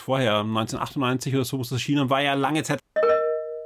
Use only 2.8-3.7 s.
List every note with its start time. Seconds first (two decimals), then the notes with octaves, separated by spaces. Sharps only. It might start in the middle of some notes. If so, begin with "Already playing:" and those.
2.96 D#5
3.03 A#4
3.09 D#5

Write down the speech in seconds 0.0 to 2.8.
vorher, 1998 oder so, wo es erschienen war ja lange Zeit